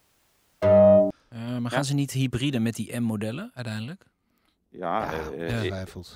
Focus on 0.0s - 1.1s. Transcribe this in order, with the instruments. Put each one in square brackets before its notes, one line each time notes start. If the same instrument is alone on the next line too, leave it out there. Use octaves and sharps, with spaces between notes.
[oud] G2 [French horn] D#5